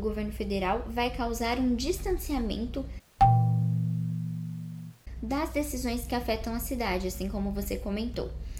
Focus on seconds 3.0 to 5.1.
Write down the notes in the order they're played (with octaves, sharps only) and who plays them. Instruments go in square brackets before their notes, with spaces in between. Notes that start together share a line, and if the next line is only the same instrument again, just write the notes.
[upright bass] A#2 E3 [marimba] G5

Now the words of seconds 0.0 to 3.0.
governo federal vai causar um distanciamento